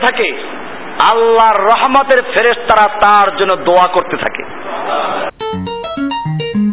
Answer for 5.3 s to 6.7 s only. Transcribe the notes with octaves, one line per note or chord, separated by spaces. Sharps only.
A4
F#2
A#4
E5
C#4
A#5
D#3
A#4
G#3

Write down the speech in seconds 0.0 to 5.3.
থাকে, আল্লাহর রহমতের ফেরেস তারা তার জন্য দোয়া করতে থাকে।